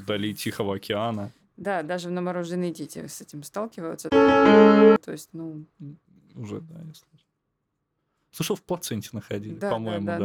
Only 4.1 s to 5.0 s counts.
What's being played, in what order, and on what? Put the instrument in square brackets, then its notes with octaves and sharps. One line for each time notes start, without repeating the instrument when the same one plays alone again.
[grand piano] C#4 [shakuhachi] A4
[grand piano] C#4
G#3